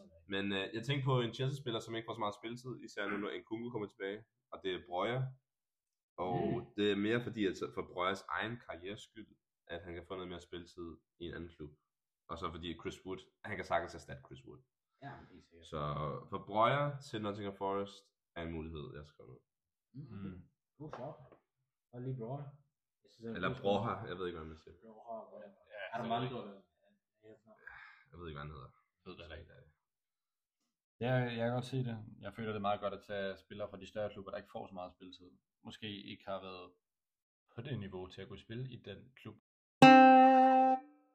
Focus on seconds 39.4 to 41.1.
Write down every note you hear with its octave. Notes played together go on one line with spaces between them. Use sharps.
C4